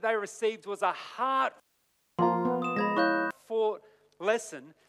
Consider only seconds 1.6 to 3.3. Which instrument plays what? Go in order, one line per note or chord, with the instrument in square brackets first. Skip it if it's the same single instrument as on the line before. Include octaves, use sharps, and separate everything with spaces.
[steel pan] F3 [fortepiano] A#3 F4 A#5 [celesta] C6
[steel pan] B3
[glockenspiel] D#6 E7
[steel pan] G#3 [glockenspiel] B5 G#6 A#6
[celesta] E4 C#5 F5 [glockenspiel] C#6 F#6 G6